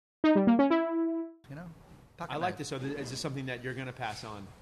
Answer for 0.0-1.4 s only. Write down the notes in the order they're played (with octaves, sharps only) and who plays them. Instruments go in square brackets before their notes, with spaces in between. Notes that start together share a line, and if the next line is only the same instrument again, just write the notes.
[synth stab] D#4
G3
A#3
C#4
E4